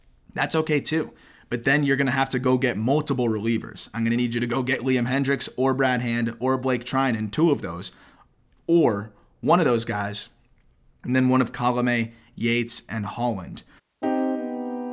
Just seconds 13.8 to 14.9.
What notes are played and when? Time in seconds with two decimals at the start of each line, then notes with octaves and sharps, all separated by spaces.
14.02 C4 D#4 G4
14.39 B3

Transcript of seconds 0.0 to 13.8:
that's okay too. But then you're going to have to go get multiple relievers. I'm going to need you to go get Liam Hendriks or Brad Hand or Blake Treinen, two of those, or one of those guys, and then one of Colome, Yates, and Holland.